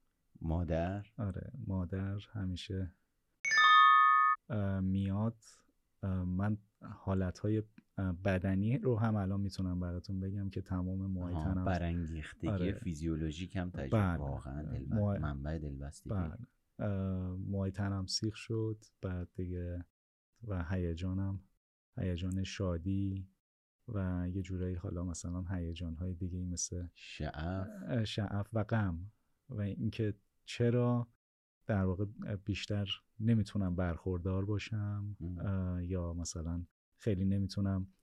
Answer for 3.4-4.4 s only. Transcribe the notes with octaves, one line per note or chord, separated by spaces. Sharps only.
C#7
A6
D#6
C#6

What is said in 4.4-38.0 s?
میاد من حالتهای بدنی رو هم الان می‌تونم براتون بگم که تمام موهای تنم برانگیختگی آره. فیزیولوژیک هم تجربه بله. واقعا دل منبع دلبستگی بله. موهای تنم سیخ شد بعد دیگه و هیجانم هیجان شادی و یه جورایی حالا مثلا هیجان های دیگه مثل شعف شعف و غم و اینکه چرا در واقع بیشتر نمی‌تونم برخوردار باشم یا مثلا خیلی نمی‌تونم